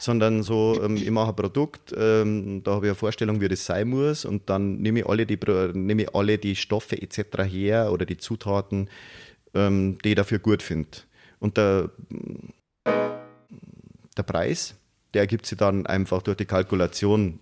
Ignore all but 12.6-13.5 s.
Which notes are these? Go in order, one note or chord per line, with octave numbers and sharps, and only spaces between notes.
B2 G#3 B3 D#4